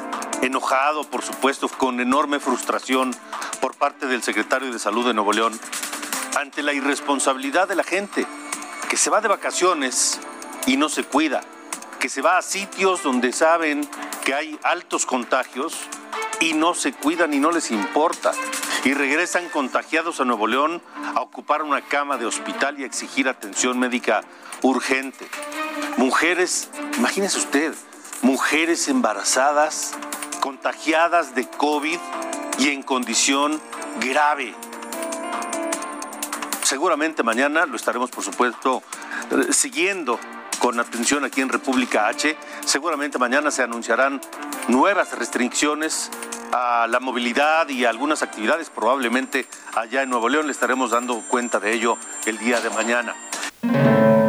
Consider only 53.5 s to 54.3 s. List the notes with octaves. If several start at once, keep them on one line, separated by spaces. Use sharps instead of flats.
A#3
C4
C#3
D#3
A2